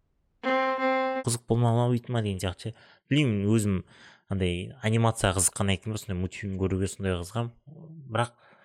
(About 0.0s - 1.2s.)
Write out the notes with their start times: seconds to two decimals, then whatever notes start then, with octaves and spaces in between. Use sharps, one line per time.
0.43 C4
0.79 C4